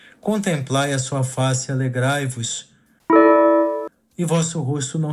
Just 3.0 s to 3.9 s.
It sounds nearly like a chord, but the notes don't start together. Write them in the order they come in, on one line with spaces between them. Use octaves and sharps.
E4 A4 D5